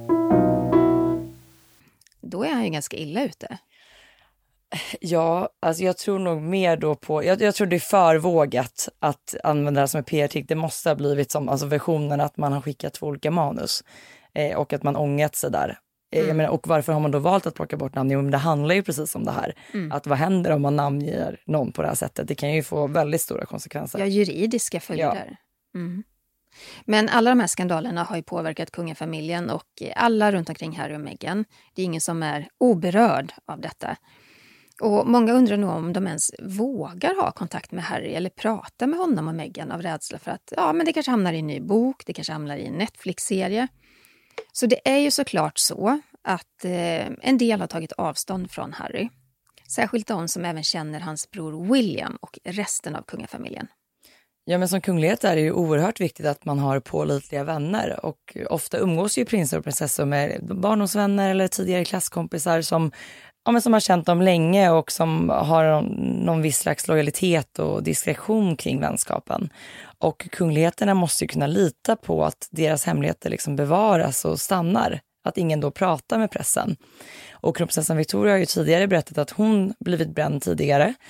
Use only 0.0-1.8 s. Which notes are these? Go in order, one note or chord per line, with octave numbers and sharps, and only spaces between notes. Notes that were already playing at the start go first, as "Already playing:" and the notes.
Already playing: A#2
E4
C2 B2 F#3 D#4 F4
E4 F#4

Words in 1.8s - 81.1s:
då är han ju ganska illa ute. Ja, alltså jag tror nog mer då på, jag, jag tror det är för vågat att använda det här som ett PR-trick. Det måste ha blivit som alltså versionen att man har skickat två olika manus eh, och att man ångrat sig där. Eh, Jag menar, och varför har man då valt att plocka bort namn? Jo, men det handlar ju precis om det här. Att vad händer om man namnger någon på det här sättet? Det kan ju få väldigt stora konsekvenser. Ja, juridiska följder. Ja. Mm. Men alla de här skandalerna har ju påverkat kungafamiljen och alla runt omkring Harry och Meghan. Det är ingen som är oberörd av detta. Och många undrar nog om de ens vågar ha kontakt med Harry eller prata med honom och Meghan av rädsla för att ja, men det kanske hamnar i en ny bok, det kanske hamnar i en Netflix-serie. Så det är ju såklart så att eh, en del har tagit avstånd från Harry. Särskilt de som även känner hans bror William och resten av kungafamiljen. Ja, men som kunglighet är det ju oerhört viktigt att man har pålitliga vänner och ofta umgås ju prinsar och prinsessor med barndomsvänner eller tidigare klasskompisar som, ja, men som har känt dem länge och som har någon, någon viss slags lojalitet och diskretion kring vänskapen. Och kungligheterna måste ju kunna lita på att deras hemligheter liksom bevaras och stannar. Att ingen då pratar med pressen. Och kronprinsessan Victoria har ju tidigare berättat att hon blivit bränd tidigare